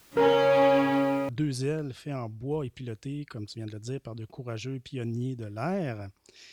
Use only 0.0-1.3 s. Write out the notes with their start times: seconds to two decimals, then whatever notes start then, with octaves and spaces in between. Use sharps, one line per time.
0.17 C#3 C#4 A#4